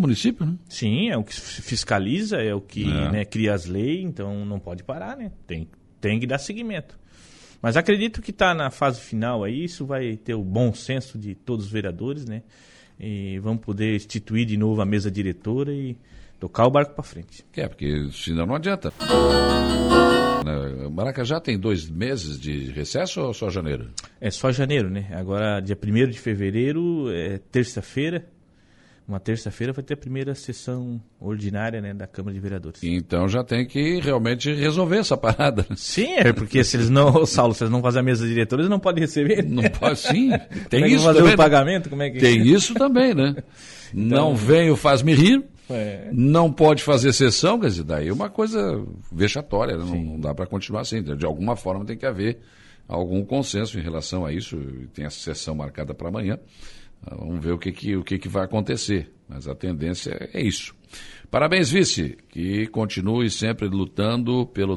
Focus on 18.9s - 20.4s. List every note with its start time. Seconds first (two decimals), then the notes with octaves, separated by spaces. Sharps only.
19.00 D#4
19.09 C#2 B2 E4
19.30 D4
19.49 D#4
19.69 E4
19.89 E2 C#3 E3 F4
20.09 F#4